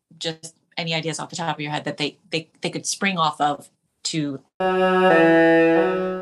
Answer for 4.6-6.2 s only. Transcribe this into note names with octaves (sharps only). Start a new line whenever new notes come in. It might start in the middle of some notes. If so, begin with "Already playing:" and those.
Already playing: F#3
E3
F#3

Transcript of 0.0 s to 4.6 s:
just any ideas off the top of your head that they, they, they could spring off of to